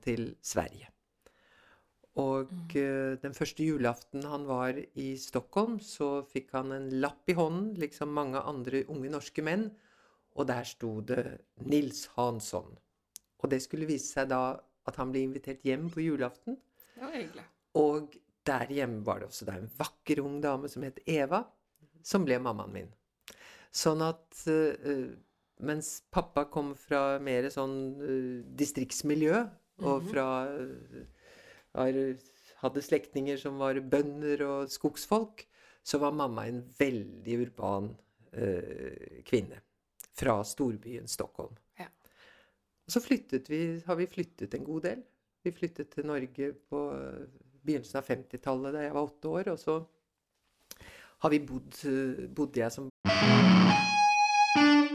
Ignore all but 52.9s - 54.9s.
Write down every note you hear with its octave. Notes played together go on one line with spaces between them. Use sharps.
G2 E5
B2 G#3
F#2 A2
G#5
D4